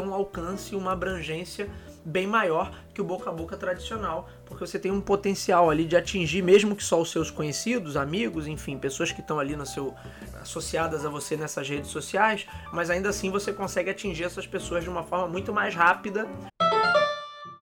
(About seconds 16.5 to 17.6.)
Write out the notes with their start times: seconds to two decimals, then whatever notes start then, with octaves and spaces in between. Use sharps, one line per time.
16.60 E5
16.72 A4
16.83 F5
16.95 D5